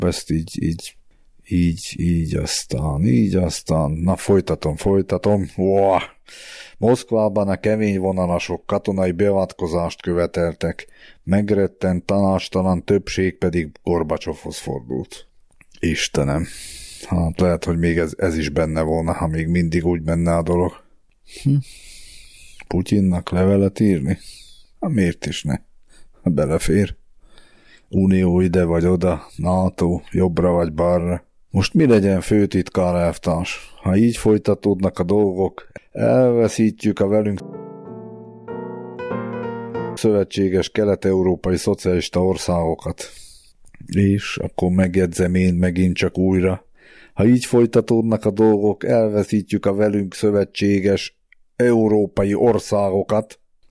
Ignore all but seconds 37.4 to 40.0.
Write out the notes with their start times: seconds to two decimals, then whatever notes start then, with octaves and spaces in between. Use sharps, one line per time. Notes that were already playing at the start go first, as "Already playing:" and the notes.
Already playing: C#3 E3 G3 A#3
37.53 A4
37.85 A#2 F#3 A3
38.48 B2 F#3 A3 A#4
38.99 B4
39.10 A#2 G3 A#3 A#4 C5
39.33 B4
39.43 A#4
39.74 A#2 F3 A3 A#4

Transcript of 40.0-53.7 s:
szövetséges kelet-európai szocialista országokat. És akkor megjegyzem én megint csak újra. Ha így folytatódnak a dolgok, elveszítjük a velünk szövetséges európai országokat.